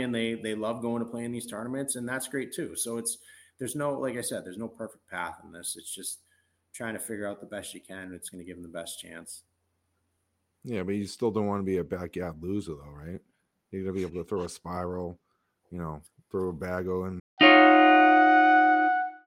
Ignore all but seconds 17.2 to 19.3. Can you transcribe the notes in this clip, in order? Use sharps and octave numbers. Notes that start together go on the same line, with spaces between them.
D#4 F4 C#5 F#5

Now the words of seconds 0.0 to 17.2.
and they they love going to play in these tournaments, and that's great too. So it's there's no, like I said, there's no perfect path in this. It's just trying to figure out the best you can. And it's going to give them the best chance. Yeah, but you still don't want to be a backyard loser, though, right? You're gonna be able to throw a spiral, you know, throw a bago in